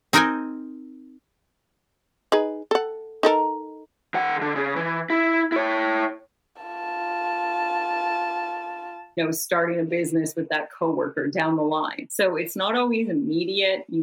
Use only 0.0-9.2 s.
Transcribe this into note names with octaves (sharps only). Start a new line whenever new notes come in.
C4 D#4 A#4 D#5 G5 G#5
D#4 G#4 B4
A4 F#5
D#4 A4 A#4
D#3 F#5
D3
C#3
E3
E4
E4 C#5
F4 A5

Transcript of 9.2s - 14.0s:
know starting a business with that coworker down the line. So it's not always immediate. You